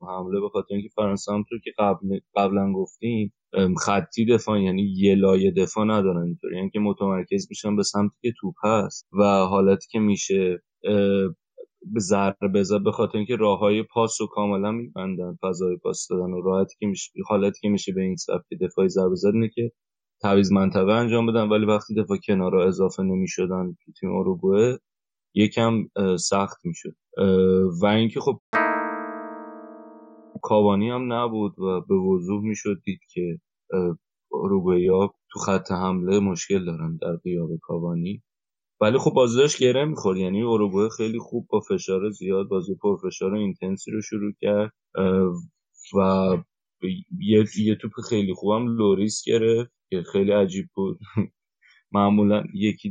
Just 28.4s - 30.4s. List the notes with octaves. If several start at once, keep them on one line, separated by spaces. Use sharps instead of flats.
A3 A#3 D#4 E4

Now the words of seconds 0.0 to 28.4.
حمله به خاطر اینکه فرانسه هم که قبل قبلا گفتیم خطی دفاع یعنی یه لایه دفاع ندارن اینطوری. یعنی که متمرکز میشن به سمتی که توپ هست و حالتی که میشه به ضربه زد به خاطر اینکه راه های پاس رو کاملا میبندن فضای پاس دادن و راحتی که میشه حالتی که میشه به این سبک دفاعی ضربه زد اینه که تعویض منطقه انجام بدن. ولی وقتی دفاع کنارا اضافه نمی‌شدن تو تیم اروگوئه یکم سخت می‌شد. و اینکه خب